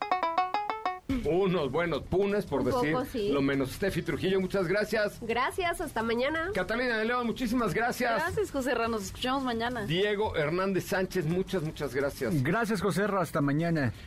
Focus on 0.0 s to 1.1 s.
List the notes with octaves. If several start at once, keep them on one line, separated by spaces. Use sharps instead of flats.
G#4
F#4
E4
F#4
G#4
A4
F#4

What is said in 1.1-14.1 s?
unos buenos punes por Un decir poco, sí. lo menos. Steffi Trujillo, muchas gracias. Gracias, hasta mañana. Catalina de León, muchísimas gracias. Gracias, José Nos escuchamos mañana. Diego Hernández Sánchez, muchas, muchas gracias. Gracias, José Ra, Hasta mañana.